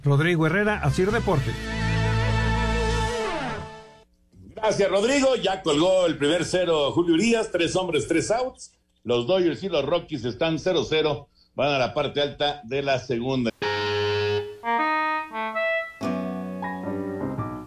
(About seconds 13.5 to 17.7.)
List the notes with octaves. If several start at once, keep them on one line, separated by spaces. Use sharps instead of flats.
G#4 A#5
A#3
D#4
A3
E5
F#2 B3 C#4 E5 D6
G#5 B5 A#6
G2 G3
C#2 C4 D#4
B1 D6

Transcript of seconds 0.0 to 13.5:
Rodrigo Herrera, Asir Deporte. Gracias, Rodrigo. Ya colgó el primer cero Julio Urias, tres hombres, tres outs. Los Dodgers y los Rockies están 0-0 van a la parte alta de la segunda